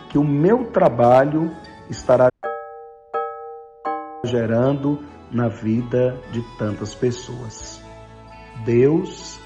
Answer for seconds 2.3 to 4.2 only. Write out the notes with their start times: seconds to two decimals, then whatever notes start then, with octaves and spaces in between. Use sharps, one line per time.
2.43 A#4 D5 G5
3.14 A#4 D5 G5
3.85 D#4 A#4 D5 G5 C6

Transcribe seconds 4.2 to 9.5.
gerando na vida de tantas pessoas. Deus